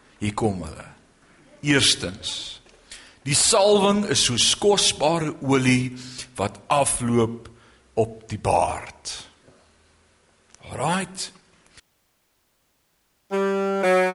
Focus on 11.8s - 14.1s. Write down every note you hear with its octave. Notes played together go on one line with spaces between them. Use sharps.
G3
F#3